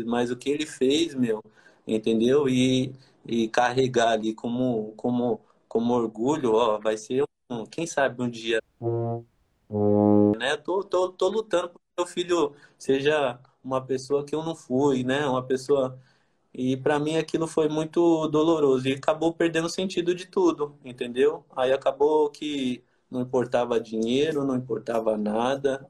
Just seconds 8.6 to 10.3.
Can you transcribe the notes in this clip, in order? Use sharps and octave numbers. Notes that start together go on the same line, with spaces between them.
A#2
G#2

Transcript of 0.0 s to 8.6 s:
mas o que ele fez, meu, entendeu? E, e carregar ali como como como orgulho, ó, vai ser um, quem sabe um dia,